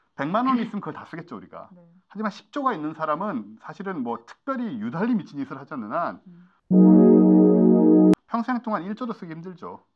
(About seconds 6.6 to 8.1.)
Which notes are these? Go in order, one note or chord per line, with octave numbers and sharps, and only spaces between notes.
F#3 A#3 D#4 G#4